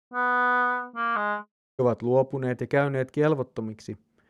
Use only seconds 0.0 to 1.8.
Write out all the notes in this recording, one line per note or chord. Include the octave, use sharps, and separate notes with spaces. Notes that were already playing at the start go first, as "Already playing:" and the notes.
B3
A#3
G#3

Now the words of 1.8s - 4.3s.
ovat luopuneet ja käyneet kelvottomiksi.